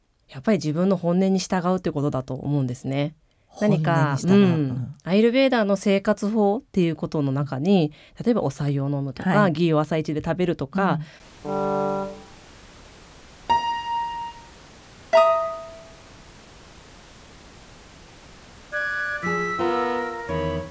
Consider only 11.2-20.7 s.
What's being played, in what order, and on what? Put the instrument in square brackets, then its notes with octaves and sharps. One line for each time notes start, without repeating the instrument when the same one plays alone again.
[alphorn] D3 [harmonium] G3
[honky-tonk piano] A#5
[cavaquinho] E5 A#5 D#6
[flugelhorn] D5 [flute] F#6 [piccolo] G#6
[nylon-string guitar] F3 G#4 [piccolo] E6 [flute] B6
[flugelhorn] B3 [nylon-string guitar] F4 [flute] A#4
[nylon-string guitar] E2 D#3 [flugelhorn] C#5 [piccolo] B5